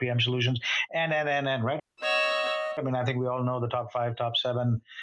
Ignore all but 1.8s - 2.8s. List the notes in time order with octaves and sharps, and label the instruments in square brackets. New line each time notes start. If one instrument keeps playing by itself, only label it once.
[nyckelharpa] C#5 [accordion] D#5 [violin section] F#5 E6